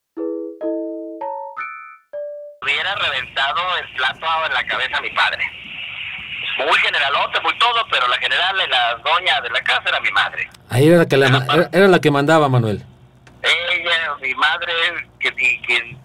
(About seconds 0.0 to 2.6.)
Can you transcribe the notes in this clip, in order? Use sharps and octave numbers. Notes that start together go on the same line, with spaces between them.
E4 G#4 B4
E4 A4 D#5
C#5 A5 A#5
D#6 E6 F#6 A6 C#7 D7
D5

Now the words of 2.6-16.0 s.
hubiera reventado el plato en la cabeza a mi padre. Muy generalote, muy todo, pero la general y la doña de la casa era mi madre. Ahí era la que, la, era, la que mandaba, Manuel. Ella, mi madre, que quien